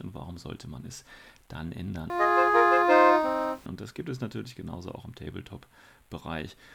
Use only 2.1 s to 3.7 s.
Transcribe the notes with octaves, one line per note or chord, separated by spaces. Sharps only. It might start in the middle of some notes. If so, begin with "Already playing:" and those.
Already playing: F4
G#4 D#5
C5
F4 A#4
C5
D#4 C5
C4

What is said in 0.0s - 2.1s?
und warum sollte man es dann ändern.